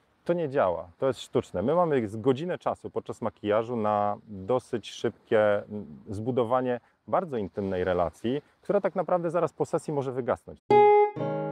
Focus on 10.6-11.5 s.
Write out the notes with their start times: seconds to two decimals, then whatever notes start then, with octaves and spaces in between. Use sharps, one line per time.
10.70 G#4
11.16 D#3 G#3 C#4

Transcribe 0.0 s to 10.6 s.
To nie działa, to jest sztuczne. My mamy godzinę czasu podczas makijażu na dosyć szybkie zbudowanie bardzo intymnej relacji, która tak naprawdę zaraz po sesji może wygasnąć.